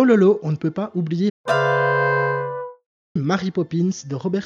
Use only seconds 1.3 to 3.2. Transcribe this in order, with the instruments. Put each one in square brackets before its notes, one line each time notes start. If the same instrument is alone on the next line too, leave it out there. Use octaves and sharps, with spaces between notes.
[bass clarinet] C#3 [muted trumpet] B4 [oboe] C5 [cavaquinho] D5 E5 F5